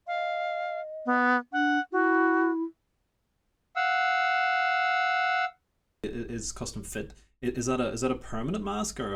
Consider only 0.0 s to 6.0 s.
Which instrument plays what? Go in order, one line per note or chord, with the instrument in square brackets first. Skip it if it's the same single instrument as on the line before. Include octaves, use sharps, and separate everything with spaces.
[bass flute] D#5 [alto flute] F5
[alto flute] B3
[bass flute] D4 [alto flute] F#5
[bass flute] E4 [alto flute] F#4
[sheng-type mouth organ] F5 F#5 E6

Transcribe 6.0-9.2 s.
is custom fit is that a is that a permanent mask or